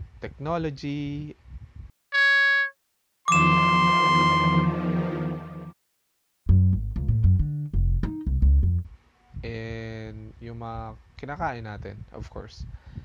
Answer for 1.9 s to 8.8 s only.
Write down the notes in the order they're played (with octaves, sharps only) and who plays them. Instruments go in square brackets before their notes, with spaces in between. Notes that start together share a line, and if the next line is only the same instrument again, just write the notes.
[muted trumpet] C#5
[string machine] E2 D#3 F3 [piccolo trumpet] C6 [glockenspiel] D6 E7
[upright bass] F#2
G#1
C#2
A2
F#2
D3
F1
D#4
C2
C#2
F2